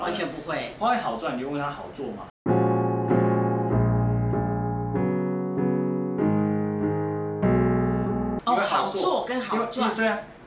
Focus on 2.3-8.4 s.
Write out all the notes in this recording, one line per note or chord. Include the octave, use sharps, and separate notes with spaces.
A#2 F3 G#3 C#4 F#4
A#2 F3 G#3 C#4 F#4
A#1 A#2 G#3
A#1 A#2 G#3
C#3 F#3 B3
C#3 F#3 B3
G#2 D#3 G#3
G#2 D#3 G#3
B1 B2 G#3
B1 B2 G#3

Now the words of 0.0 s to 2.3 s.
完全不会。花好赚，你就问他好做吗？